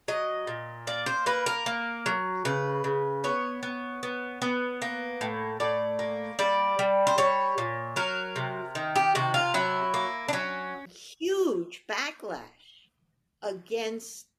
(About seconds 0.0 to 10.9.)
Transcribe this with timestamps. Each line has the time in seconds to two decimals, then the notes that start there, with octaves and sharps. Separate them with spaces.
0.08 F#3 D#5
0.47 A#2
0.87 A#3 D5
1.06 C5
1.26 A#3 B4
1.46 A#4
1.66 A#3
2.06 F#3
2.45 C#3 B4
2.84 C#3
3.24 B3 C#5
3.63 B3
4.03 B3
4.42 B3
4.82 A#3
5.21 A2
5.60 A2 D5
5.99 A#3
6.39 G3 D5
6.79 G3
7.07 C5
7.18 G3 C#5
7.58 A#2
7.96 F#3 A#4
8.36 C3
8.75 D#3
8.96 G4
9.15 C3 F#4
9.34 F4
9.54 F#3 E4
9.94 A#3
10.28 D4
10.33 F#3 C#4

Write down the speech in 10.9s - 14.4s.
huge backlash against